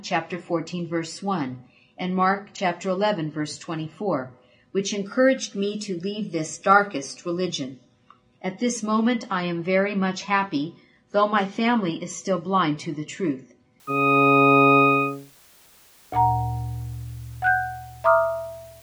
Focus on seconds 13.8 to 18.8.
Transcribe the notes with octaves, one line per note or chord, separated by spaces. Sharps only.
C#3 D#6
D2 A#2 F#5 A#5
F#5 F#6 G6
E5 A#5 C6 D6 D#6 F6